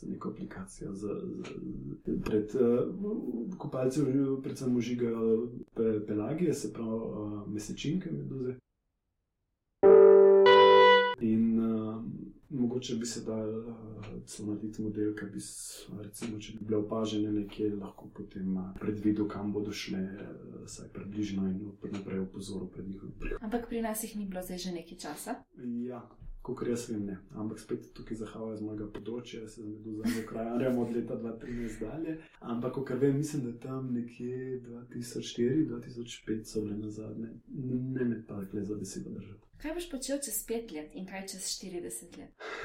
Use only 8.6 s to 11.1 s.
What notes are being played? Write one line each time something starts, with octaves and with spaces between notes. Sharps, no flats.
G3 A4
B4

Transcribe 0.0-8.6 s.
neko aplikacijo. Z, z, pred uh, kopalci predvsem užigajo pe, pelagije, se pravi uh, mesečinke meduze.